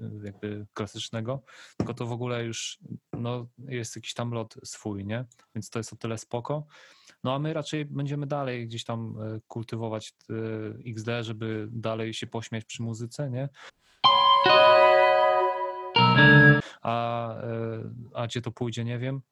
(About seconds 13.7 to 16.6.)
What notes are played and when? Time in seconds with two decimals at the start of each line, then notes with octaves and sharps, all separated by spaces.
14.05 C#5 B5 C6
14.46 F#4 D#5
15.96 B1 A#4 E6
16.15 C#2 D3 G#6